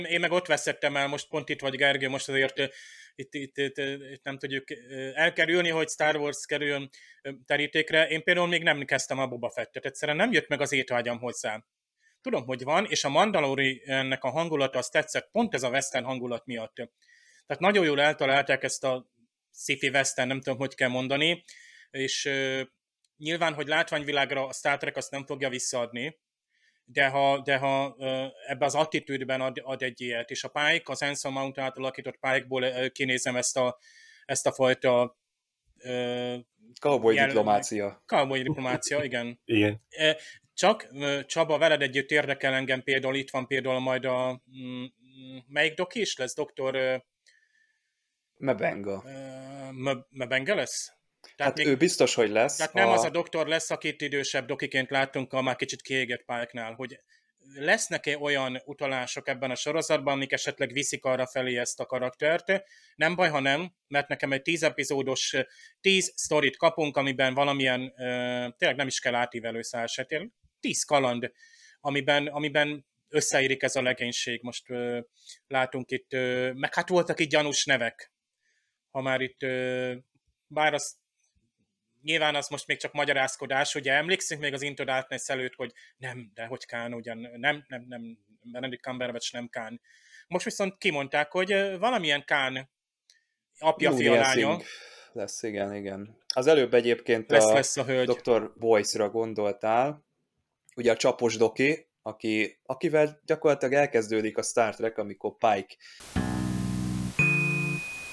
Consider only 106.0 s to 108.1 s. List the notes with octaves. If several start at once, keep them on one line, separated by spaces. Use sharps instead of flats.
B1 G#2
D3 F3 D#7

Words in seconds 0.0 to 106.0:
én meg ott veszettem el, most pont itt vagy Gergő, most azért itt, itt, itt, itt nem tudjuk elkerülni, hogy Star Wars kerüljön terítékre. Én például még nem kezdtem a Boba Fettet, egyszerűen nem jött meg az étvágyam hozzá. Tudom, hogy van, és a Mandalori ennek a hangulata az tetszett, pont ez a western hangulat miatt. Tehát nagyon jól eltalálták ezt a sci-fi western, nem tudom, hogy kell mondani, és nyilván, hogy látványvilágra a Star Trek azt nem fogja visszaadni, de ha, de ha ebbe az attitűdben ad, ad egy ilyet, és a Pike, az Anson Mount által alakított Pike-ból kinézem ezt a, ezt a fajta Cowboy diplomácia. Cowboy diplomácia, igen. igen. Csak Csaba, veled együtt érdekel engem például, itt van például majd a mm, melyik doki is lesz? Doktor... Mebenga. Mebenga lesz? Tehát hát még, ő biztos, hogy lesz. Tehát nem a... az a doktor lesz, akit idősebb dokiként láttunk a már kicsit kiégett pályáknál, hogy lesznek-e olyan utalások ebben a sorozatban, amik esetleg viszik arra felé ezt a karaktert. Nem baj, ha nem, mert nekem egy tíz epizódos, tíz sztorit kapunk, amiben valamilyen, tényleg nem is kell átívelő szálsetén, tíz kaland, amiben, amiben összeírik ez a legénység. Most ö, látunk itt, ö, meg hát voltak itt gyanús nevek, ha már itt, ö, bár azt nyilván az most még csak magyarázkodás, ugye emlékszünk még az Into Darkness előtt, hogy nem, de hogy Kán, ugyan nem, nem, nem, Benedict Cumberbatch nem Kán. Most viszont kimondták, hogy valamilyen Kán apja, fia, lánya. Lesz, igen, igen. Az előbb egyébként lesz, a, lesz a hölgy. Dr. Boyce-ra gondoltál, ugye a csapos doki, aki, akivel gyakorlatilag elkezdődik a Star Trek, amikor Pike